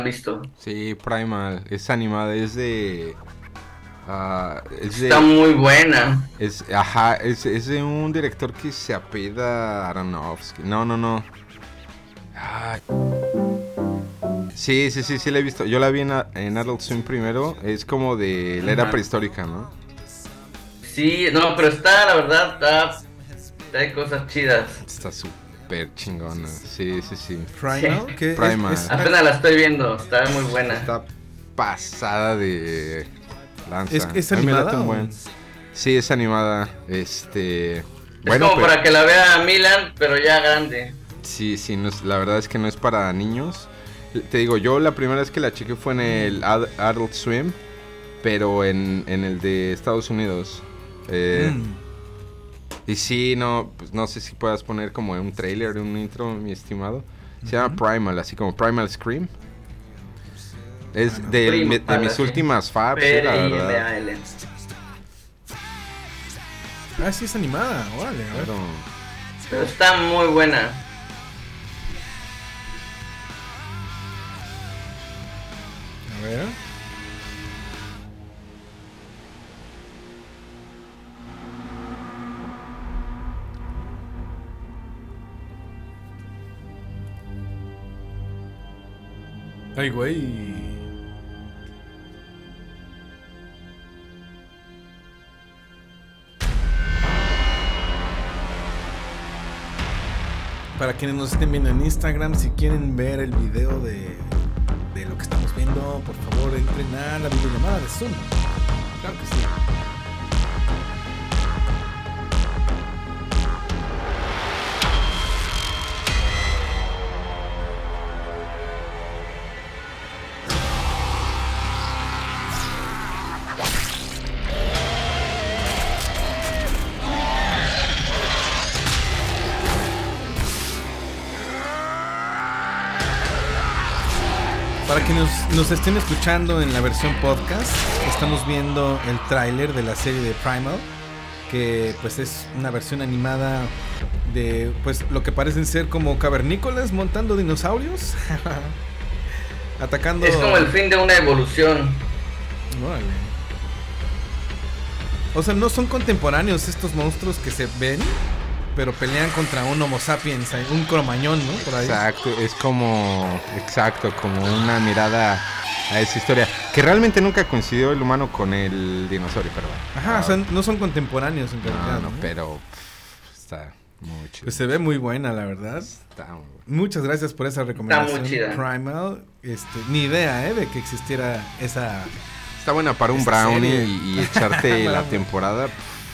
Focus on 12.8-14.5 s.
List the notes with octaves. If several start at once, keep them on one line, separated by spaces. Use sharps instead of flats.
C2 C3 G3 C5
D5
C5
C5
A2 G3
G2 E3 G3
G2 F#3 E5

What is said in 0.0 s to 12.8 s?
visto. Sí, Primal. Es animada, es de. ah, es de. Está muy buena. Es, ajá, es, es de un director que se apellida Aronofsky. No, no, no. Ah,